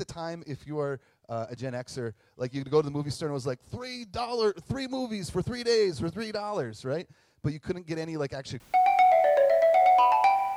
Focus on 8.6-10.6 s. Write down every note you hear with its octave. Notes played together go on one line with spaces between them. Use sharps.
F#5
G5
F#5
E5
D5
C#5
E5
E5
F#5
F#5
B5
A5
G5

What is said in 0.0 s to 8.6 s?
the time if you are uh, a Gen Xer, like you'd go to the movie store and it was like three dollar, three movies for three days for three dollars, right? But you couldn't get any like actually